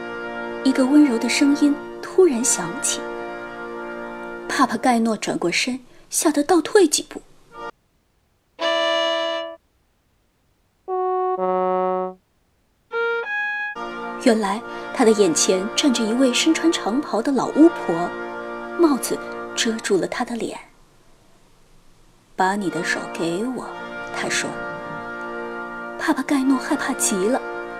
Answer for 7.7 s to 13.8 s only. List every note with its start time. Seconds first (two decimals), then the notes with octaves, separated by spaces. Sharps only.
8.60 E4 D5
10.88 F#4
11.38 F#3
12.92 A#4
13.26 G#5